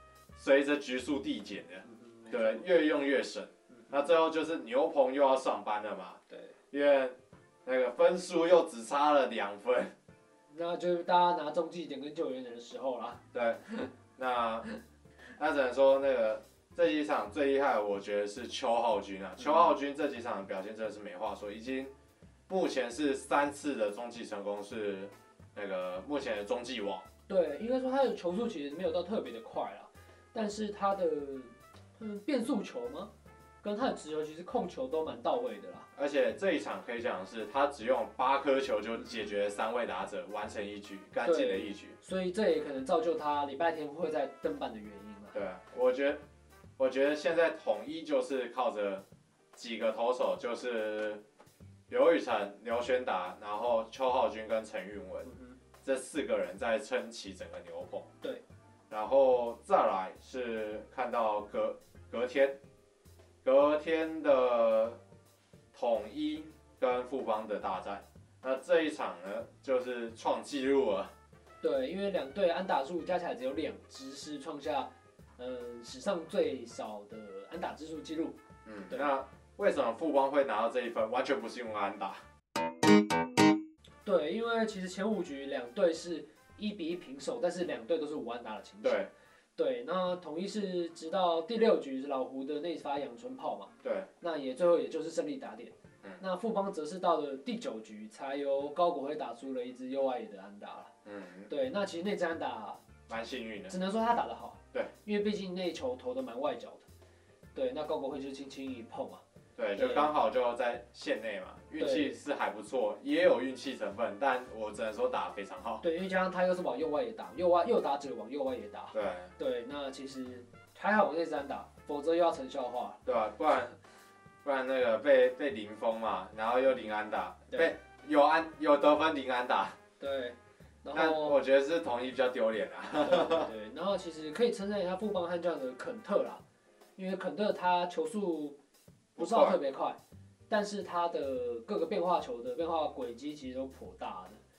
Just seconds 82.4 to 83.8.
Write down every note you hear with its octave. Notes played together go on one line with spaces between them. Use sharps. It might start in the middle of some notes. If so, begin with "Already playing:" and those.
E2
D#3 G#3
E2
D#3 G#3